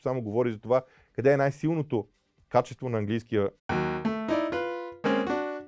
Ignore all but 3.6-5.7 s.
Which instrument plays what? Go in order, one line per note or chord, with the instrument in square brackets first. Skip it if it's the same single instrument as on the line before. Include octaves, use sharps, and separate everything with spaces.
[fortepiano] D#2 F#3
A3
D#4 E4 D5
F4 B4
G#3 A#3 C4 C#4
D4 F#4